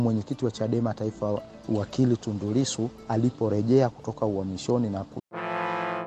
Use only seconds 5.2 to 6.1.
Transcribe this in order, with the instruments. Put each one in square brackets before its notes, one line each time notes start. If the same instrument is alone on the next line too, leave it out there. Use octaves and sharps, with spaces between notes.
[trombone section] A2 E3 F3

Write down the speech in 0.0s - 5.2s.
mwenyekiti wa Chadema Taifa wakili Tundu Lissu aliporejea kutoka uhamishoni na